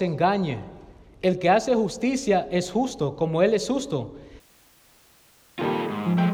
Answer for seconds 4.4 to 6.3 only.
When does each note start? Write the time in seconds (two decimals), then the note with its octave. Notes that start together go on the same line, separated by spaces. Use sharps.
5.59 A#2 D#3 G3 F4 A4
5.90 G#2
6.06 F3
6.18 G#3 A3 G5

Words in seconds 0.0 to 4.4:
engañe. El que hace justicia es justo, como Él es justo.